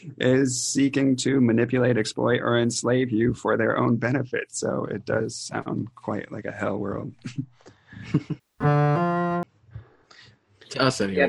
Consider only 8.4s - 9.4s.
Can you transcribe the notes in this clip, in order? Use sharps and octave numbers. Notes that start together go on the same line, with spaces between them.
D3
F3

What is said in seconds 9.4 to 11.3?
To us anyway.